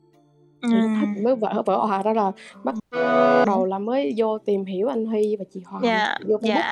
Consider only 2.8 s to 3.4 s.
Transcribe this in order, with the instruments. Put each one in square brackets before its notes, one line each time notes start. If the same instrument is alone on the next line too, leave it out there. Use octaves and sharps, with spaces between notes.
[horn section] C#3 E3 B3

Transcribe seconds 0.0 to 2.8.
Đó chị mới vỡ vỡ òa ra là bắt Ừm.